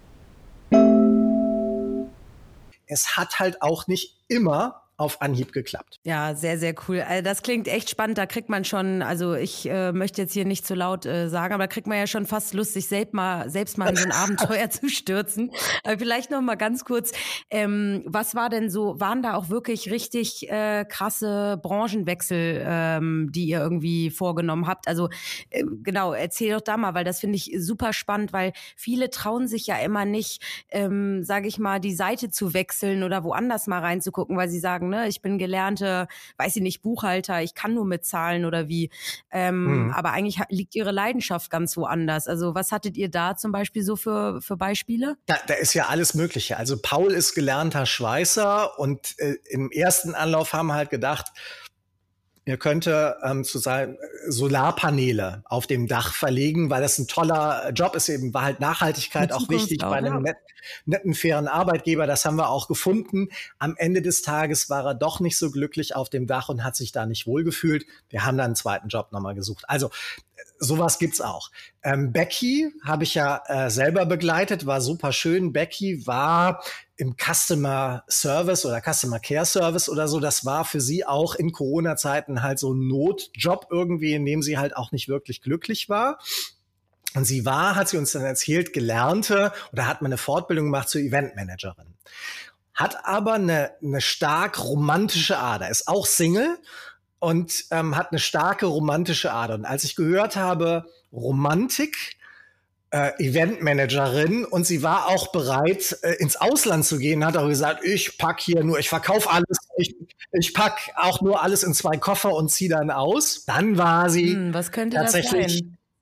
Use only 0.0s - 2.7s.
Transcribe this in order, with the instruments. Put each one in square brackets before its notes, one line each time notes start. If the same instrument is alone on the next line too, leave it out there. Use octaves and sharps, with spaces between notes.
[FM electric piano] A3 C4 G4 E5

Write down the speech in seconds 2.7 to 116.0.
Es hat halt auch nicht immer auf Anhieb geklappt. Ja, sehr, sehr cool. Also das klingt echt spannend. Da kriegt man schon, also ich äh, möchte jetzt hier nicht zu laut äh, sagen, aber da kriegt man ja schon fast Lust, sich selbst mal, selbst mal in so ein Abenteuer zu stürzen. Aber vielleicht noch mal ganz kurz, ähm, was war denn so, waren da auch wirklich richtig äh, krasse Branchenwechsel, ähm, die ihr irgendwie vorgenommen habt? Also äh, genau, erzähl doch da mal, weil das finde ich super spannend, weil viele trauen sich ja immer nicht, ähm, sage ich mal, die Seite zu wechseln oder woanders mal reinzugucken, weil sie sagen, ne, ich bin gelernte, weiß ich nicht, Buchhalter, ich kann nur mit Zahlen oder wie. Ähm, mhm. Aber eigentlich liegt ihre Leidenschaft ganz woanders. Also was hattet ihr da zum Beispiel so für, für Beispiele? Da, da ist ja alles Mögliche. Also Paul ist gelernter Schweißer und äh, im ersten Anlauf haben wir halt gedacht, Ihr könnte ähm, zu sein Solarpaneele auf dem Dach verlegen, weil das ein toller Job ist. Eben war halt Nachhaltigkeit auch wichtig auch, bei einem ja. net, netten, fairen Arbeitgeber. Das haben wir auch gefunden. Am Ende des Tages war er doch nicht so glücklich auf dem Dach und hat sich da nicht wohlgefühlt. Wir haben dann einen zweiten Job nochmal gesucht. Also sowas gibt's auch. Ähm, Becky habe ich ja äh, selber begleitet, war super schön. Becky war im Customer Service oder Customer Care Service oder so. Das war für sie auch in Corona-Zeiten halt so ein Notjob irgendwie, in dem sie halt auch nicht wirklich glücklich war. Und sie war, hat sie uns dann erzählt, gelernte oder hat man eine Fortbildung gemacht zur Eventmanagerin. Hat aber eine, eine stark romantische Ader, ist auch Single und ähm, hat eine starke romantische Ader. Und als ich gehört habe, Romantik, äh, Eventmanagerin und sie war auch bereit, äh, ins Ausland zu gehen, hat auch gesagt, ich pack hier nur, ich verkaufe alles, ich, ich pack auch nur alles in zwei Koffer und ziehe dann aus. Dann war sie hm, was könnte tatsächlich